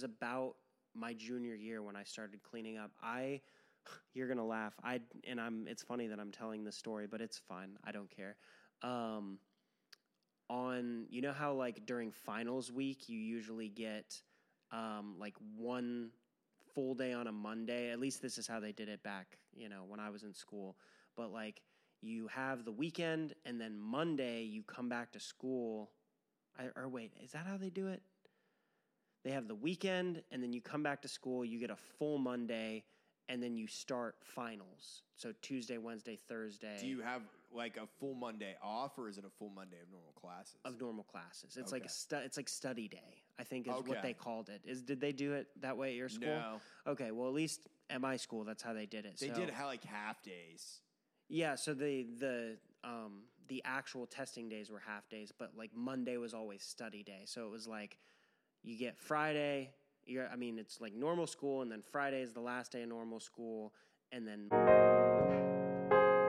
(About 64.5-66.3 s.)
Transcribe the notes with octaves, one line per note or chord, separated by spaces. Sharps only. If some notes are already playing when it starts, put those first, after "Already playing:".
Already playing: A#2 F#3 D#4 F#4 G#4 A#4
C5 D#5
C#3 F#3
G#4 C5